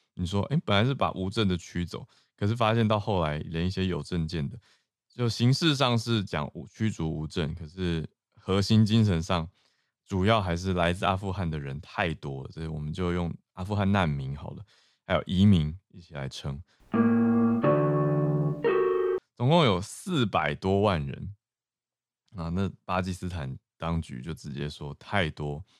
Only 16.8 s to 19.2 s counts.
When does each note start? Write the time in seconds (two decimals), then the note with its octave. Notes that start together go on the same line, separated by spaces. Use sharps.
16.94 A2 A#3
17.63 E2 D3 D4 F#4 D5
18.64 F#4 G4 A4 A#4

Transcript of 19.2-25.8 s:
总共有四百多万人啊。那巴基斯坦当局就直接说太多。